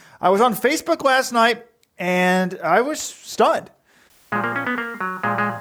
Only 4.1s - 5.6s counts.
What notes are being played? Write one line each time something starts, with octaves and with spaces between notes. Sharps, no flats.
A#2 F3 G#3
A#3
C#4
B3
A#3
F#3
A#2 F3 G#3
G#3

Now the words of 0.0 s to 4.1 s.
I was on Facebook last night, and I was stunned.